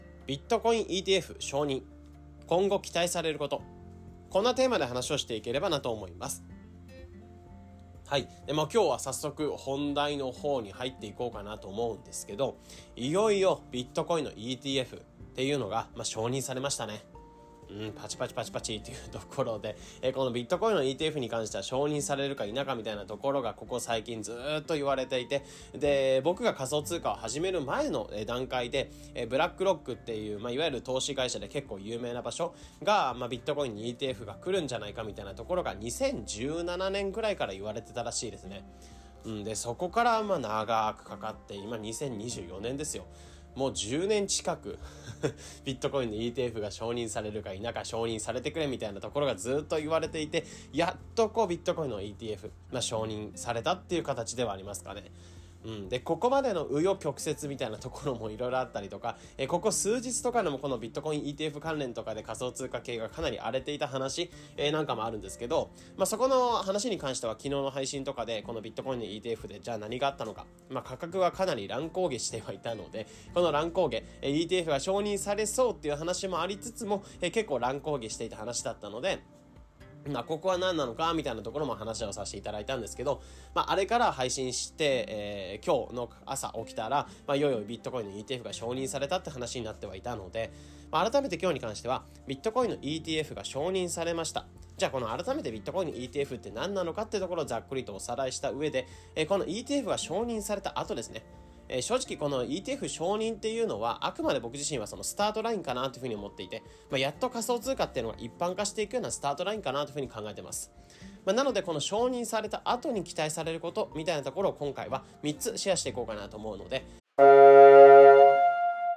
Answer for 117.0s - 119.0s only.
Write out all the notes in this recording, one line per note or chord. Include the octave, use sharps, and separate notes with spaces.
C#3 F5